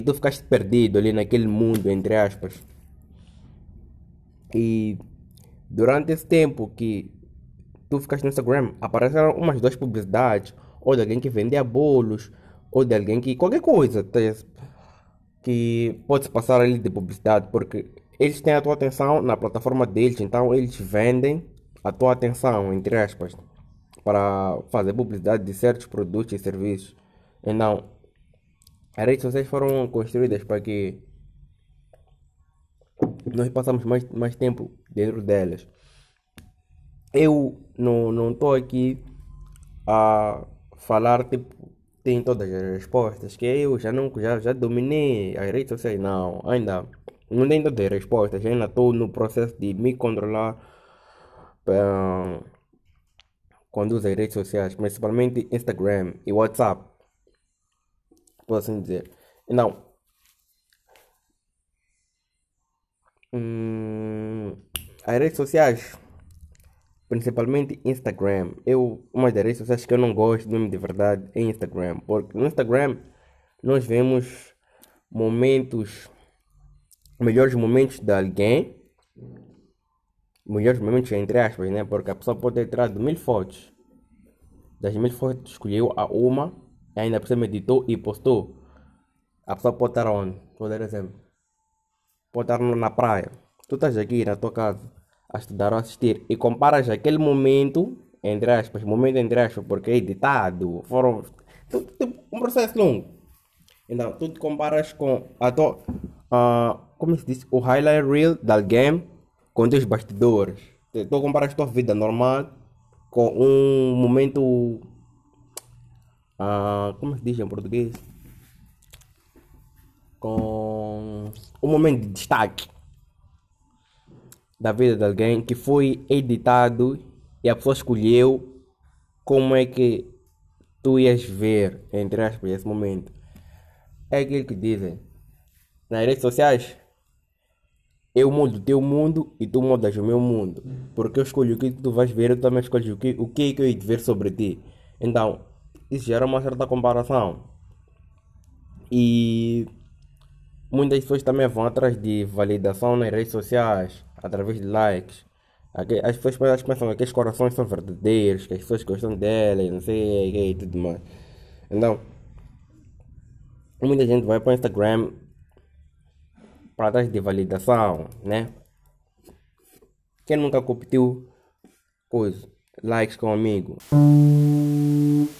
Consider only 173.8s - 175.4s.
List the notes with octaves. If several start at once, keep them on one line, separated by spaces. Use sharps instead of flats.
D3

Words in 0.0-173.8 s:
tu ficaste perdido ali naquele mundo, entre aspas. E durante esse tempo que tu ficaste no Instagram, apareceram umas duas publicidades, ou de alguém que vendia bolos, ou de alguém que. qualquer coisa tá que pode se passar ali de publicidade, porque eles têm a tua atenção na plataforma deles, então eles vendem a tua atenção, entre aspas, para fazer publicidade de certos produtos e serviços. Então, as redes sociais foram construídas para que nós passamos mais, mais tempo dentro delas. Eu não estou aqui a falar tipo tem todas as respostas que eu já não já, já dominei as redes sociais não ainda não tenho todas as respostas ainda estou no processo de me controlar uh, quando uso as redes sociais principalmente Instagram e WhatsApp posso assim dizer não Hum, as redes sociais, principalmente Instagram. Eu, uma das redes sociais que eu não gosto mesmo de verdade é Instagram. Porque no Instagram nós vemos momentos, melhores momentos de alguém. Melhores momentos entre aspas, né? Porque a pessoa pode ter tirado mil fotos. Das mil fotos escolheu a uma, ainda por cima editou e postou. A pessoa pode estar onde? Vou dar exemplo pode estar na praia. Tu estás aqui na tua casa a estudar ou assistir e comparas aquele momento, entre aspas, momento entre aspas, porque é editado, foram. Um processo longo. Então, tu te comparas com a tua. Uh, como se diz? O highlight reel de alguém com os bastidores. Tu comparas tua vida normal com um momento. Uh, como se diz em português? Com um momento de destaque da vida de alguém que foi editado e a pessoa escolheu como é que tu ias ver, entre aspas, esse momento. É aquilo que dizem nas redes sociais. Eu mudo o teu mundo e tu mudas o meu mundo. Porque eu escolho o que tu vais ver, eu também escolho o que, o que, é que eu ia ver sobre ti. Então, isso gera uma certa comparação. E Muitas pessoas também vão atrás de validação nas redes sociais, através de likes. As pessoas pensam que aqueles corações são verdadeiros, que as pessoas gostam dela, não sei e tudo mais. Então, muita gente vai para o Instagram para atrás de validação, né? Quem nunca competiu coisa, likes com um amigo?